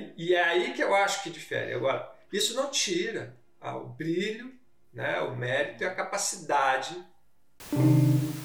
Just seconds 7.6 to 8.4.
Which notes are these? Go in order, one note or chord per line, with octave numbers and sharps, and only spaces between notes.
C3 D#3 D4 D#4